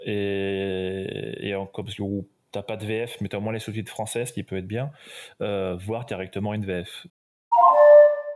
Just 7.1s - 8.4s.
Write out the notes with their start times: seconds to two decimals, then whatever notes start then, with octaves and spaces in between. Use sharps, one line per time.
7.52 A#5
7.57 F5
7.62 C6
7.67 A5
7.72 D5